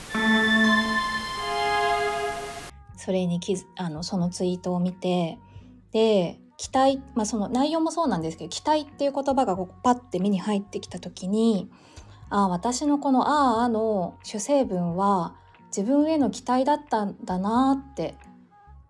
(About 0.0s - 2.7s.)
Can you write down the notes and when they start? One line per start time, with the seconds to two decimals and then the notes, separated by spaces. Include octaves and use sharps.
0.14 A3 A6
0.64 C6
1.40 G#4 F5